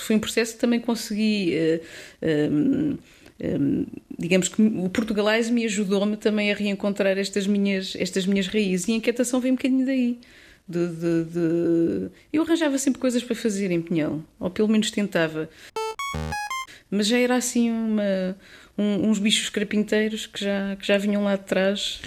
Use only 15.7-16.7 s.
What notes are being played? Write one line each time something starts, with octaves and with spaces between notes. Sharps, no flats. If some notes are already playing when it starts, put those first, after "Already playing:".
A4
C#6
D#2
G#5
C6